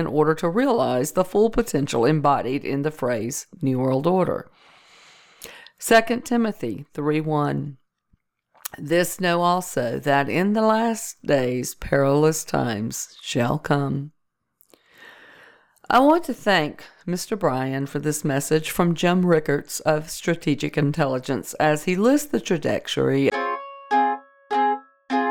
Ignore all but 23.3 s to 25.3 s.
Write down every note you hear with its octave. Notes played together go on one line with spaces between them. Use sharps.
C4 F4 G#4 C#5
C4 F4 G#4
C4 F4 G#4
C4 F4 G#4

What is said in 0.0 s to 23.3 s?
in order to realize the full potential embodied in the phrase New World Order. 2 Timothy 3 1. This know also that in the last days perilous times shall come. I want to thank Mr. Bryan for this message from Jim Rickards of Strategic Intelligence as he lists the trajectory